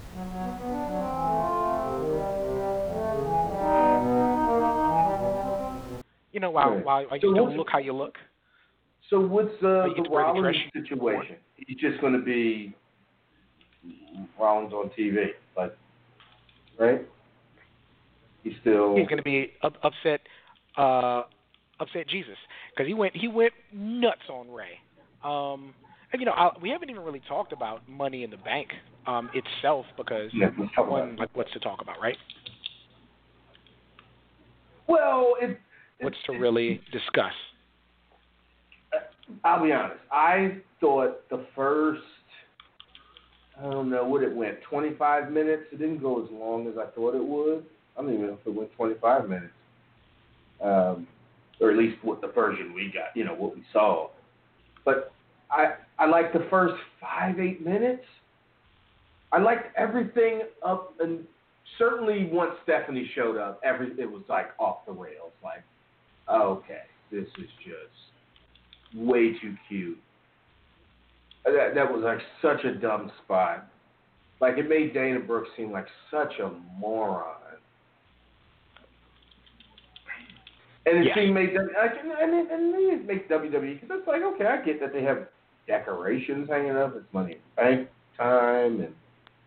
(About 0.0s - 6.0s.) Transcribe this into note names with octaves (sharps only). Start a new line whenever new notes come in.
F#3
F#3
B3
B3
D4
F#3
C4
E3
A3
F4
A3
C4
C3
D#3
G3
C3
C3
G3
F2
F2
A3
C#3
E3
F2
G3
D#4
B3
B2
B3
D#4
D#4
A#3
D#4
D#4
E3
G3
B2
G3
C4
C4
B2
B2